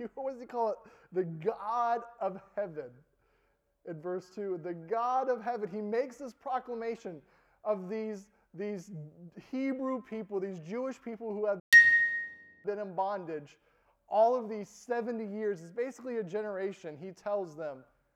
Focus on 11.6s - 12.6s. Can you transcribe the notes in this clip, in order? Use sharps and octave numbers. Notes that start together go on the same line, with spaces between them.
A#6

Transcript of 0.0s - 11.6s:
what does he call it? The God of heaven. In verse 2, the God of heaven, he makes this proclamation of these, these Hebrew people, these Jewish people who have